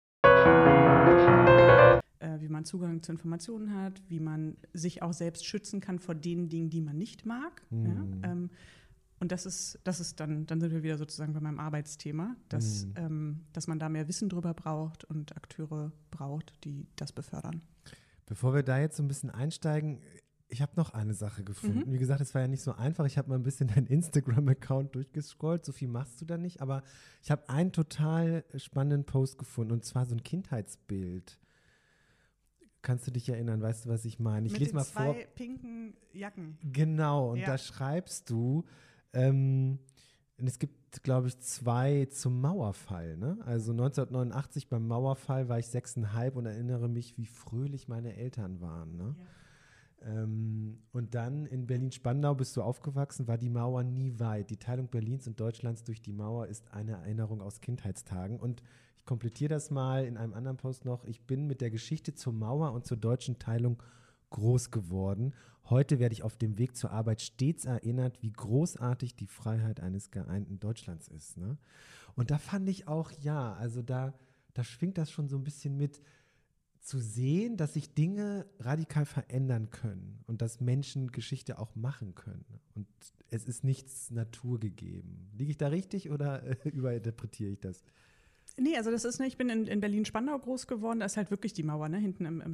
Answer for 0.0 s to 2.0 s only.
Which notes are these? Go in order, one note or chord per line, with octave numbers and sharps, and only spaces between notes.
F1 B4 C#5
E2
C#3
F1
F3
B1
B1 C5
C5
A#2 B4 C#5
C5 D5